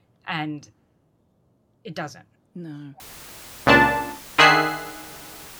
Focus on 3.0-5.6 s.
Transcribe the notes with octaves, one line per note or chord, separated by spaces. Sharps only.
C#2 A#2 D4 A5
D3 D#3 G#4 E5 F#6 C7